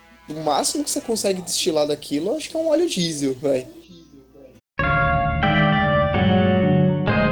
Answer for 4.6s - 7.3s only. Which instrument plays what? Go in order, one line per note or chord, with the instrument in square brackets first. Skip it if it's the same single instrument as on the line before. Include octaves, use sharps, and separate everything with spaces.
[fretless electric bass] D#1 A1 D2 [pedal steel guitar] C#5 F5
[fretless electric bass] D#3 G#3 [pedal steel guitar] D5 E5 G5
[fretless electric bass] F1 D2 [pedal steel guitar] D5
[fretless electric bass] G2 A#2 G#3 [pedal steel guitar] F#3 F#5
[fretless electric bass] D3
[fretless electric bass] D#1 D2 A2 [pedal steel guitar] G#3 C5 D#5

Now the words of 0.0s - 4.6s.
O máximo que você consegue destilar daquilo, eu acho que é um óleo diesel, velho.